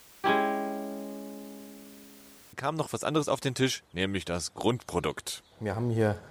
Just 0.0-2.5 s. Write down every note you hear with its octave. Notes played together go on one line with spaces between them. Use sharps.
G#3 C#4 E4 G4